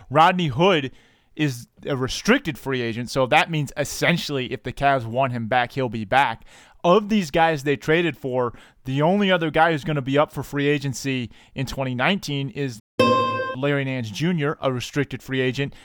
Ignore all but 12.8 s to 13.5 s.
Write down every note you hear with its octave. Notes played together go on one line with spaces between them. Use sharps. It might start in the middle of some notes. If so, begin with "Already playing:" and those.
C5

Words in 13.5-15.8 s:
Larry Nance Jr., a restricted free agent.